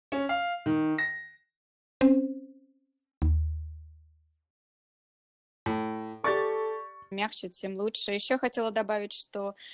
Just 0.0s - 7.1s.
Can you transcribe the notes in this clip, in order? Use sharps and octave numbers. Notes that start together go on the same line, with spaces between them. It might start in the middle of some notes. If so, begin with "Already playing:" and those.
C#4
F5
D#3
A#6
C4 C#4 C5
D#2
A2
G4 A4 D5 C#6 A6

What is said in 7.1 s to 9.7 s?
мягче, тем лучше. Еще хотела добавить, что